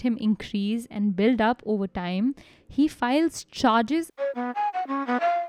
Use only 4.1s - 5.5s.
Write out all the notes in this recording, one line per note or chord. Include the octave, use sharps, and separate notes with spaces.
C#5
B3
G#5
F#5
C#4
B3
F5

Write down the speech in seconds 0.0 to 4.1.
him increase and build up over time, he files charges